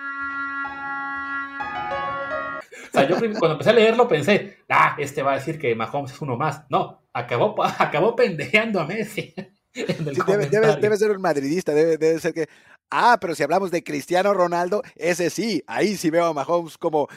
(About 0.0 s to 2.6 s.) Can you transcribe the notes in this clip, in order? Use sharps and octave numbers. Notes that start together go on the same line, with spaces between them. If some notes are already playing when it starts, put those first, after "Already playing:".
Already playing: C#4
C#4 G#5
B3 G#5
F#5
C#5
C#4 C#5
D#5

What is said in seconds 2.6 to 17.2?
O sea, yo cuando empecé a leerlo pensé, ah, este va a decir que Mahomes es uno más. No, acabó, acabó pendejeando a Messi. debe, ser un madridista, debe, debe, ser que, Ah, pero si hablamos de Cristiano Ronaldo, ese sí, ahí sí veo a Mahomes como